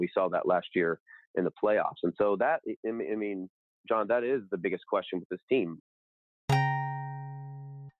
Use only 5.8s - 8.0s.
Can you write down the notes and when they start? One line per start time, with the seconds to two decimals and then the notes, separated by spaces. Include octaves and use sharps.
6.49 C#3 G5 A#5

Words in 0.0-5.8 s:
We saw that last year in the playoffs. And so that I mean, John, that is the biggest question with this team.